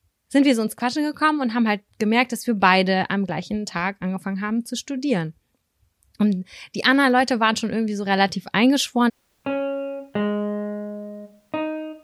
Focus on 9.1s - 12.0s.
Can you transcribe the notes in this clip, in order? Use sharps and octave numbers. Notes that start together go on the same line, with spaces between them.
C#4
G#3
D#4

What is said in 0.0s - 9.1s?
sind wir so ins Quatschen gekommen und haben halt gemerkt, dass wir beide am gleichen Tag angefangen haben zu studieren. Und die anderen Leute waren schon irgendwie so relativ eingeschworen.